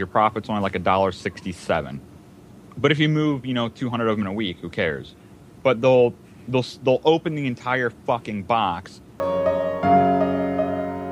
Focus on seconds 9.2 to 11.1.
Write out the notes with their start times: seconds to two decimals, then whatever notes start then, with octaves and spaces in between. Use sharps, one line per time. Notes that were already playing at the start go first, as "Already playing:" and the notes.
Already playing: F#2 C#3 F3 A#4 C#5 D#5
9.46 D#5
9.83 F#2 C#3 F#3 F5
10.21 D#5
10.58 D#5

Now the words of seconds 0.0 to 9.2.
Your profit's only like a dollar sixty-seven. But if you move, you know, two hundred of them in a week, who cares? But they'll they'll they'll open the entire fucking box